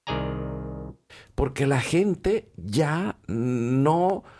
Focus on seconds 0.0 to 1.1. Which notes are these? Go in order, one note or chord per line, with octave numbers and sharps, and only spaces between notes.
C2 D#3 G#4 D5 G#5 A#5